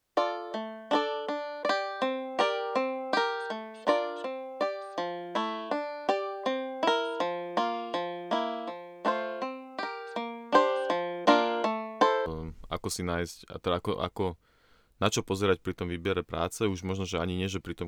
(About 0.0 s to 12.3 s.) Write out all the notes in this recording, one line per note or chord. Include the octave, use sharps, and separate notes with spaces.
F4 A4 D5
A3
D4 A4 D5
D4
G4 D5
C4
G4 A#4 D5
C4
G4 A#4
A3
D4 F4 A#4 D5
C4
G4 D5
F3
A3 E4
D4
G4 D5
C4
E4 A#4
F3
A#3 F4
F3
A#3 E4
F3
A3 D4 F4 C5
C4
G4 A#4
A#3
D4 G4 C5
F3
A#3 D4 F4 A#4
A3
E4 A4 C5